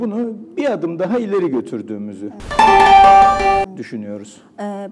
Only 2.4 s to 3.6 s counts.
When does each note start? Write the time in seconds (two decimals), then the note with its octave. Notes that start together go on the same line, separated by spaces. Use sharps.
2.51 D5
2.59 A5
2.67 G4
2.80 A5
2.85 G4 G5
3.04 D5
3.22 D5
3.39 G4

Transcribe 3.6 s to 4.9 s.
düşünüyoruz. Ee,